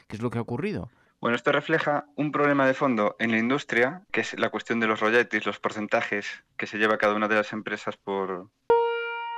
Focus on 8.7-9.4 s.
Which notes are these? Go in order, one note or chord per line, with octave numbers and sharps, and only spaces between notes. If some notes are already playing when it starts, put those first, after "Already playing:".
Already playing: A#4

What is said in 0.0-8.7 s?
¿Qué es lo que ha ocurrido? Bueno, esto refleja un problema de fondo en la industria, que es la cuestión de los royalties, los porcentajes que se lleva cada una de las empresas por,